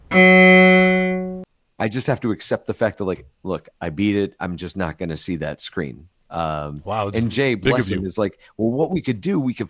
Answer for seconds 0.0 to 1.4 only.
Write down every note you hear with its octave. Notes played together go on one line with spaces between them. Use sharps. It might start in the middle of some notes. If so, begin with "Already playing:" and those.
F#3